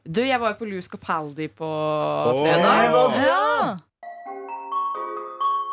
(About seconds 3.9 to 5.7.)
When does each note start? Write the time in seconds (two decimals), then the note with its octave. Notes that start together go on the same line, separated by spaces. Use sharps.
4.03 F5
4.26 C#4 G4 C5 G5
4.48 A#5
4.72 C#6
4.95 F4 G#4 C5 D#6
5.17 D#6
5.41 C#6